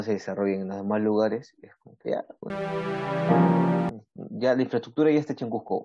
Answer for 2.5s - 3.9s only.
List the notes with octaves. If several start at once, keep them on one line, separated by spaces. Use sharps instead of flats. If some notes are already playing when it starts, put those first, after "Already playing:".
Already playing: E3 G3
C#3
E3
F3 G3 A#3 C#4